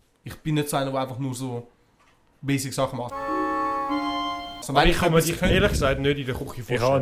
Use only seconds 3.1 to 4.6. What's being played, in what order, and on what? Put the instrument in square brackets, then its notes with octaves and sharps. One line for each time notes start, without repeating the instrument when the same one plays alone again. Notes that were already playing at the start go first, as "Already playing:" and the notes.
[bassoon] C#4 [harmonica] A4 C#6
[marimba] D#4 F#4
[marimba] D4 [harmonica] F5 C6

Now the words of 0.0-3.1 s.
Ich bin nicht so einer, der einfach nur so... Basic Sachen macht.